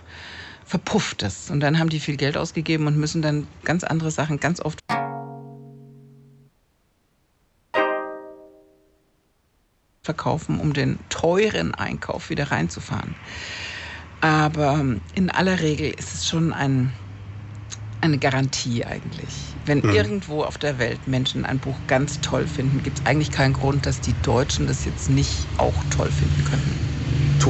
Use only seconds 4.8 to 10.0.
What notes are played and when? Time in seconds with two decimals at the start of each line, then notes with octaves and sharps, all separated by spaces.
4.89 C#3 A#3 B3
7.74 D#4 G4 C5 D#5 A#5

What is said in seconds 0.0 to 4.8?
verpufft es. Und dann haben die viel Geld ausgegeben und müssen dann ganz andere Sachen ganz oft